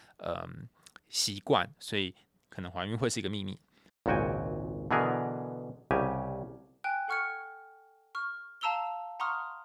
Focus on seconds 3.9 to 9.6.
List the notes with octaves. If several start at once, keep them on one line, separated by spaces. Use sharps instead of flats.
G#1 C#2 A#2 F#4 G5 G#5
B2 D3 E3 B3 G#4 A#4
C2 C#3 G4 G#5
G5 G#5 F#6
A4 F#5 C#6 F6 G#6 C#7
C#6 F6
F5 A5 A#5 E6 F7 G7
F#5 A#5 C6 C#6 D#6 F6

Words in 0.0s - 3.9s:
呃习惯，所以可能怀孕会是一个秘密。